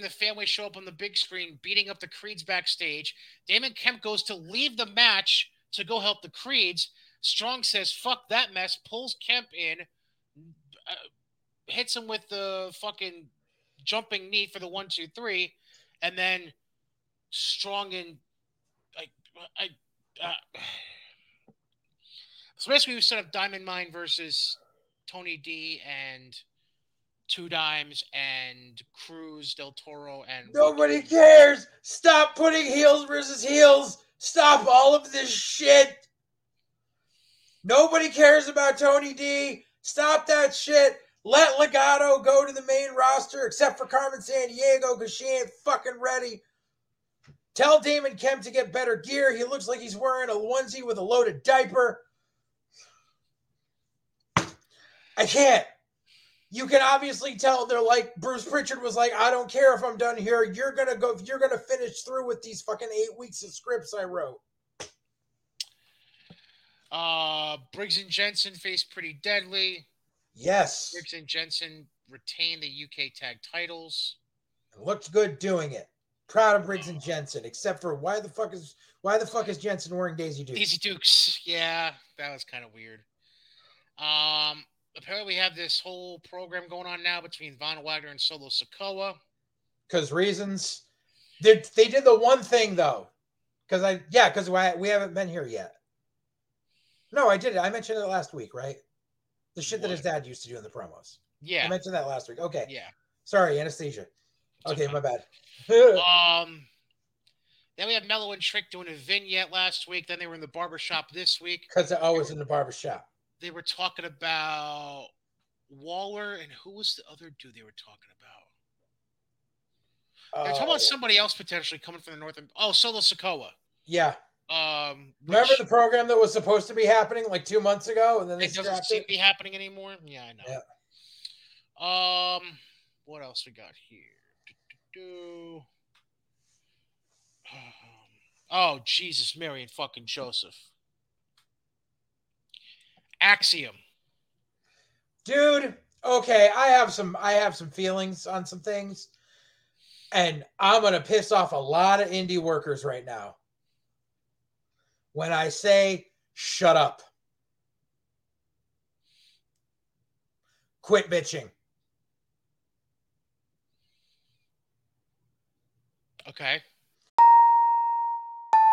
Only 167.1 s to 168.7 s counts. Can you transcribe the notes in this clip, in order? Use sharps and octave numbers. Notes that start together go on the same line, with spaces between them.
A#5
A5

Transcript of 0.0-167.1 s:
the family show up on the big screen, beating up the Creeds backstage. Damon Kemp goes to leave the match to go help the Creeds. Strong says, "Fuck that mess," pulls Kemp in, uh, hits him with the fucking jumping knee for the one, two, three, and then Strong and I, I, uh, so basically we set up Diamond Mine versus Tony D and Two Dimes and Cruz Del Toro and Nobody cares. Stop putting heels versus heels. Stop all of this shit. Nobody cares about Tony D. Stop that shit. Let Legado go to the main roster, except for Carmen San Diego, because she ain't fucking ready. Tell Damon Kemp to get better gear. He looks like he's wearing a onesie with a loaded diaper. I can't. You can obviously tell they're like Bruce Pritchard was like, I don't care if I'm done here. You're gonna go. You're gonna finish through with these fucking eight weeks of scripts I wrote. uh, Briggs and Jensen face pretty deadly. Yes, Briggs and Jensen retain the UK tag titles. looked good doing it. Proud of Briggs and Jensen, except for why the fuck is why the fuck is Jensen wearing Daisy Duke? Daisy Dukes, yeah, that was kind of weird. Um, apparently we have this whole program going on now between Von Wagner and Solo Sikoa. Because reasons. They they did the one thing though. Because I yeah because we haven't been here yet. No, I did it. I mentioned it last week, right? The shit that his dad used to do in the promos. Yeah, I mentioned that last week. Okay. yeah. Sorry, anesthesia. Okay, my bad. Um, then we have Melo and Trick doing a vignette last week. Then they were in the barbershop this week. Because they're always in the barber shop. They were talking about Waller and who was the other dude they were talking about? They were talking about somebody else potentially coming from the north. Oh, Solo Sikoa. yeah. Um, Remember the program that was supposed to be happening like two months ago, and then they it doesn't seem to be happening anymore. Yeah, I know. Um, what else we got here? Do-do-do. Oh, Jesus, Mary, and fucking Joseph. Axiom. dude okay i have some i have some feelings on some things and i'm gonna piss off a lot of indie workers right now when I say shut up. Quit bitching. Okay.